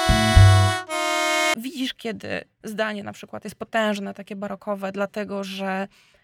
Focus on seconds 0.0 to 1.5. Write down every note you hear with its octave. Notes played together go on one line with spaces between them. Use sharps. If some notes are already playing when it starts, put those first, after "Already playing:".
Already playing: E4 F#4
A2
G2
D#4 F4